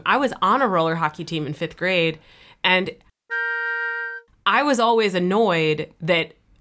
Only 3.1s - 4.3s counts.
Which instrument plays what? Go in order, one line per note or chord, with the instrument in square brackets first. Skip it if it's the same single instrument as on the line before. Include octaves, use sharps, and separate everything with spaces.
[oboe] A#4 [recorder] G6